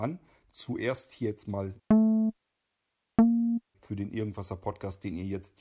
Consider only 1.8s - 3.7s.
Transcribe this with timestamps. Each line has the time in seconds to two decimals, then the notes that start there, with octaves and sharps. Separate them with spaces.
1.91 A3
3.19 A#3